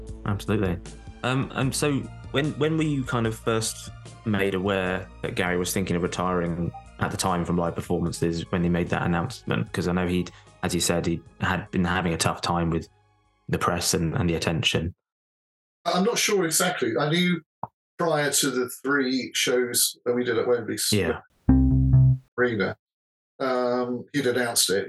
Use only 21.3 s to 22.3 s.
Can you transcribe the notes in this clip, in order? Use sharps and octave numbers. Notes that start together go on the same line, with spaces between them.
C2 C4
C2
C3